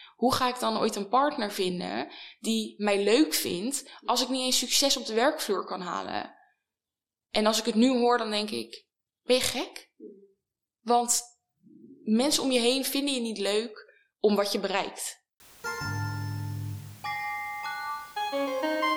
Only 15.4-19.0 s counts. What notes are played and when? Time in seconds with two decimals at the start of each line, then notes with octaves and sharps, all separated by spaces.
15.64 A#4 A5 C6
15.81 G#2 D3 A5
17.04 G#5 D6 A#6 C7
17.63 A5 D6 F#6
18.16 G#5
18.32 C#4
18.47 C5
18.63 D#4
18.82 C6